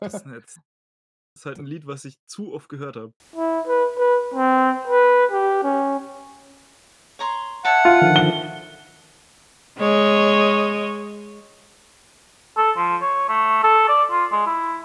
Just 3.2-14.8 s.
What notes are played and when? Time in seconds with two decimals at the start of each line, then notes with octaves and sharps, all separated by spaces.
3.36 E4
3.67 B4
3.97 B4
4.34 C4
4.88 B4
5.31 G4
5.63 C#4
7.19 C#5 A#5 C6
7.65 C#5 E5 F#5 A5
7.85 F4
8.02 D3 D#3 F3
8.16 G7
9.78 G#3 C#5 D#5
12.57 A4
12.77 F3
13.02 C#5
13.29 A3
13.63 A4
13.89 D5
14.11 F4
14.32 G#3
14.46 E4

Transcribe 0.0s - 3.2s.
Das ist, jetzt, das ist halt ein Lied, was ich zu oft gehört habe.